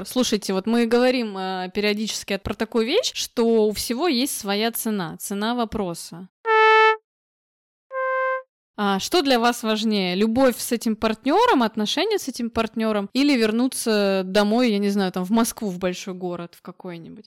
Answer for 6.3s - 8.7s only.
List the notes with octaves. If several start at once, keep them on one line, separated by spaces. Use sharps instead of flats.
A4
C5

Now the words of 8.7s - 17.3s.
А что для вас важнее? Любовь с этим партнером, отношения с этим партнером или вернуться домой, я не знаю, там в Москву, в большой город, в какой-нибудь?